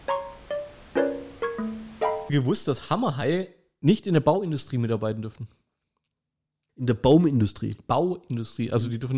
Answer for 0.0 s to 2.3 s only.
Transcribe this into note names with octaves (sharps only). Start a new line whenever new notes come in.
C#5 A#5 C6 C#6
D5
C#4 F4 A#4 B4 C#5 D5
A#4 C#6 G#6
A3
A4 D#5 F5 G5 A#5 B5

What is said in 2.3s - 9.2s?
gewusst, dass Hammerhaie nicht in der Bauindustrie mitarbeiten dürfen? In der Baumindustrie. Bauindustrie, also die dürfen